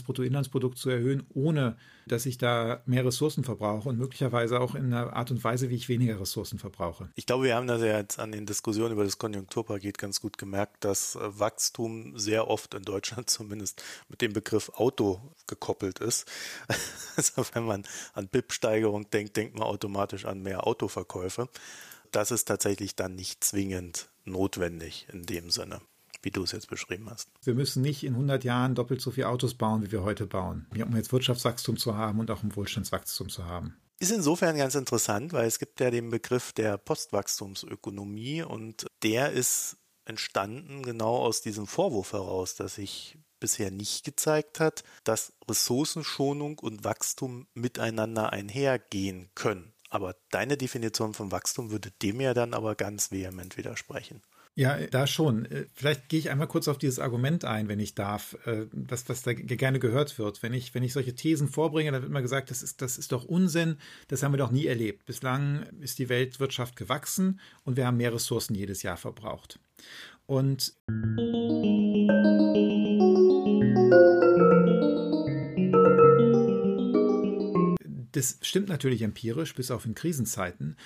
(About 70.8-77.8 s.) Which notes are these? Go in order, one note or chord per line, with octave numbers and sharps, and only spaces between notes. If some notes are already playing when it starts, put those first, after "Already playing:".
A2
A2
A#3
A#3
D#4
G#3
G#3
G#3
G#3 C#5
D#4
D#4
G#3
G#3
G#3
F#4
F#4
C#4
G#3
B2
F#4
F4 C5
F4
F4 B4
F3 A#4
F3 B4
A3
D4
D4
D#4
C#3
C#3
F#3
F#3 A#4
C#3 B4
A#4
C#3
A#3
G4
G3
G3
B3
D#4 G#4
G4
G3
D#4
F3 G4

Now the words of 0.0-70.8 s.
Bruttoinlandsprodukt zu erhöhen, ohne dass ich da mehr Ressourcen verbrauche und möglicherweise auch in einer Art und Weise, wie ich weniger Ressourcen verbrauche. Ich glaube, wir haben das ja jetzt an den Diskussionen über das Konjunkturpaket ganz gut gemerkt, dass äh, Wachstum sehr oft in Deutschland zumindest mit dem Begriff Auto gekoppelt ist. Also wenn man an BIP-Steigerung denkt, denkt man automatisch an mehr Autoverkäufe. Das ist tatsächlich dann nicht zwingend notwendig in dem Sinne wie du es jetzt beschrieben hast. Wir müssen nicht in 100 Jahren doppelt so viele Autos bauen, wie wir heute bauen, um jetzt Wirtschaftswachstum zu haben und auch um Wohlstandswachstum zu haben. Ist insofern ganz interessant, weil es gibt ja den Begriff der Postwachstumsökonomie und der ist entstanden genau aus diesem Vorwurf heraus, dass sich bisher nicht gezeigt hat, dass Ressourcenschonung und Wachstum miteinander einhergehen können. Aber deine Definition von Wachstum würde dem ja dann aber ganz vehement widersprechen. Ja, da schon. Äh, vielleicht gehe ich einmal kurz auf dieses Argument ein, wenn ich darf, äh, was, was da gerne gehört wird. Wenn ich, wenn ich solche Thesen vorbringe, dann wird immer gesagt, das ist, das ist doch Unsinn, das haben wir doch nie erlebt. Bislang ist die Weltwirtschaft gewachsen und wir haben mehr Ressourcen jedes Jahr verbraucht. Und